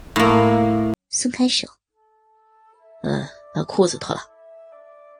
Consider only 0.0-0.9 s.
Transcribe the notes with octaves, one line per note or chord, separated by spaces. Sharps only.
A2 A#3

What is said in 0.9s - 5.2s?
松开手，嗯，把裤子脱了。